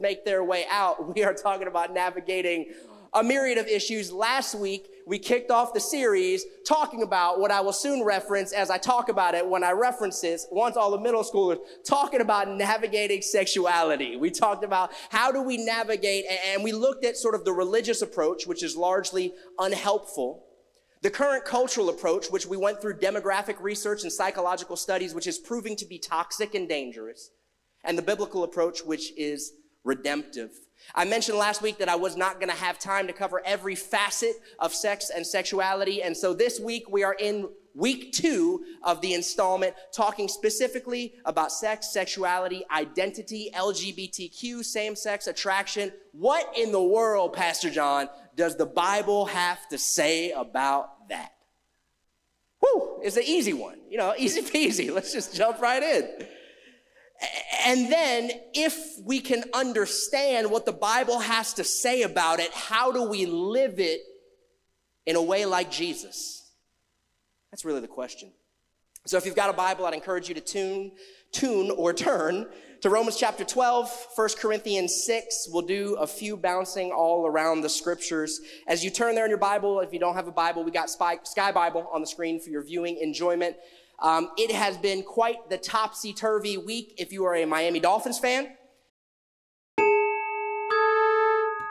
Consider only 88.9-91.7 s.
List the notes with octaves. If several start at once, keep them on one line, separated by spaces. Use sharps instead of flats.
G#4 A5 C#7 E7
A4 D#6 G#6